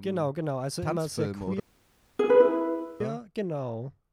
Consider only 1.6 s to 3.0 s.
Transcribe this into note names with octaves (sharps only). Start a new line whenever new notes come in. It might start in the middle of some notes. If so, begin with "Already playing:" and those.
G#4
B4
E4